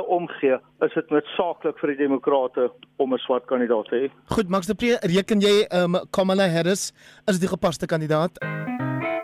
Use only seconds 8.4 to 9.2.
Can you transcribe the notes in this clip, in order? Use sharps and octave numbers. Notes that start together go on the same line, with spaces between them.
D#3 G#3 C5
B3
C3 D#4
E4 F4 A4 E5 F#5